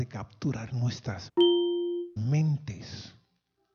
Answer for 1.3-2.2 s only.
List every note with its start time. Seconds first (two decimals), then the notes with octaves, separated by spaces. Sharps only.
1.37 F4 G7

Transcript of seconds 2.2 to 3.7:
mentes,